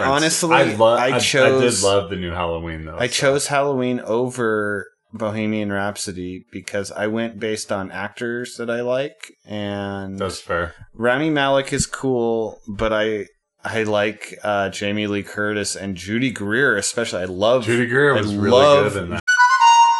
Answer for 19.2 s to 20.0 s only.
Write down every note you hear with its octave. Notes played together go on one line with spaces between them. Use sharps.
F#6
B5
C6
A#5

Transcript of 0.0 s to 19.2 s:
honestly- I, lo- I I, chose- I did love the new Halloween though. I so. chose Halloween over Bohemian Rhapsody because I went based on actors that I like, and That's fair. Rami Malek is cool, but I I like uh, Jamie Lee Curtis and Judy Greer especially. I love Judy Greer was I really love good in that.